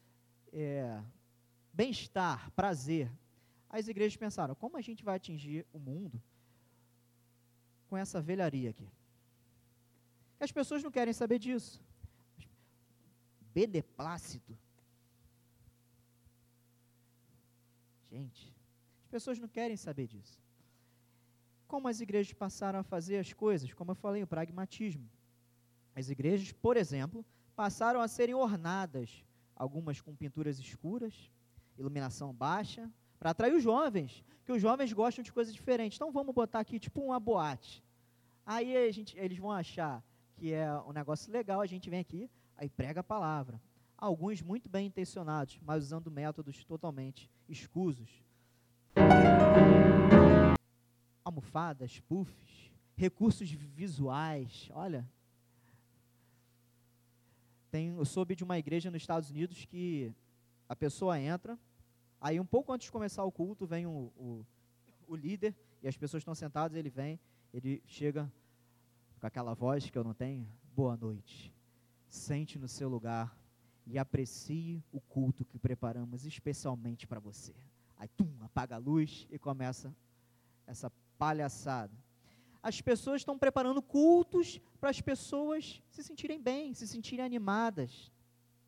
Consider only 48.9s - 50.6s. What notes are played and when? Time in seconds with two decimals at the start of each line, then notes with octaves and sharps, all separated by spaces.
48.96 G#1 F#2 D#3 G3
49.10 F#5
49.25 F5
49.40 D#5
49.54 G#1 F#2 D#3 G3
50.11 E2 C#3 F3 G#3 D5
50.30 D#5